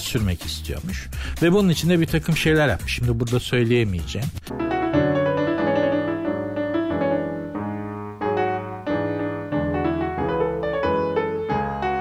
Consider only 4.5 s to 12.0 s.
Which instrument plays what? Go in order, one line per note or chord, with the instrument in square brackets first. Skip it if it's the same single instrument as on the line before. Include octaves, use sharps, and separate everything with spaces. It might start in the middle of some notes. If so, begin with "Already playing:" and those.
Already playing: [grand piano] C#2 B2 G#3
E4
F#4
E4
F#2 D3 F#3 D4
C#5
B4
D4
E4
G#2 E3 G#3 D4
C#4
D4
C#4
D4
E4
G#2 F#3 D4
D4
E4
F#2 E3 G#3 D4
C#4
D4
G#2 G#3
G#2 F#3 G#4
F#4
G#2 E3 G#3 D4
D4
E2 D3 G#3 D4
F#4
E4
F#4
C#2 C#3 E3 G#4
B4
A4
D5
C#5
F#2 E3 G#3 B4
A4
C#2 C#3 G#3 G#4
F#4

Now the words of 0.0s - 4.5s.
sürmek istiyormuş. Ve bunun için de bir takım şeyler yapmış. Şimdi burada söyleyemeyeceğim.